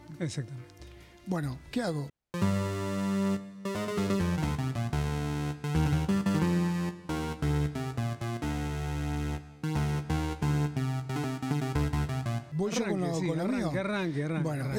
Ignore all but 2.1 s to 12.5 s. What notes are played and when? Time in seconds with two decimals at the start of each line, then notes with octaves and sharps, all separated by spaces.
2.34 F3
2.42 G2 G3
3.65 G3
3.75 G#2 G#3
3.89 G#3
3.97 G2 G3
4.10 G3
4.20 F2 F3
4.38 D#3
4.42 D2 D3
4.59 C3
4.75 A#2
4.93 D2 D3
5.64 D3
5.75 D#2 D#3
5.86 D3
5.92 D#2 D#3
6.09 G2 G3
6.26 G2 G3
6.34 D#3
6.42 F2 F3
7.09 D#2 D#3
7.42 D2 D3
7.75 C3
7.97 A#2
8.21 A#2
8.42 D2 D3
9.64 D#3
9.75 D2 D3
10.10 D#2 D#3
10.42 D2 D3
10.76 C3
11.09 C3
11.16 D3
11.23 C3
11.43 C3
11.51 D3
11.61 C3
11.75 D2 D3
11.93 D2 D3
12.09 C3
12.26 A#2